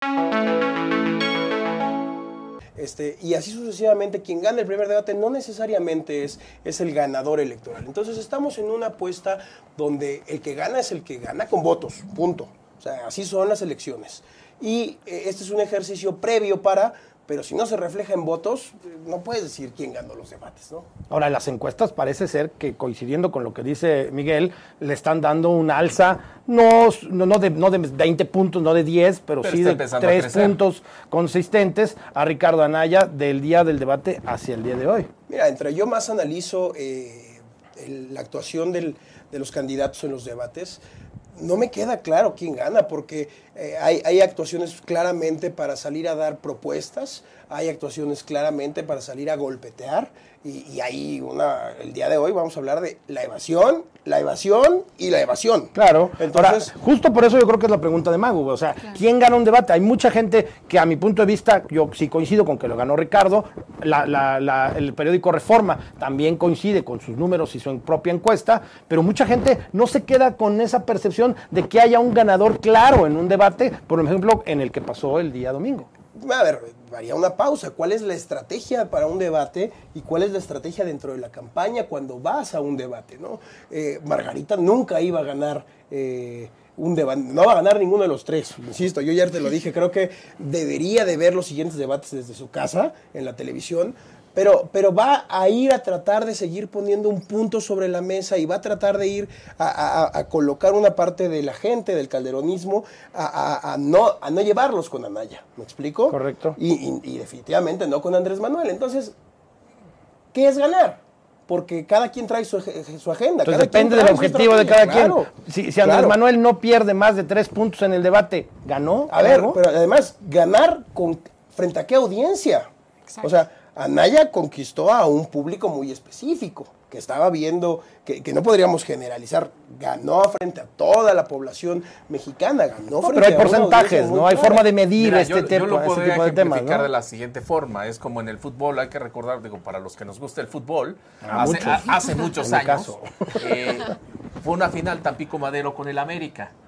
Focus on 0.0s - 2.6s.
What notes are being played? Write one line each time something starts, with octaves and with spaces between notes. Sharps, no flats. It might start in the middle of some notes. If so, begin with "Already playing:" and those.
C#4
E3
A3
E3
C#4
E3
A3
E3
C#4 C#6
E3
A3
E3
C#4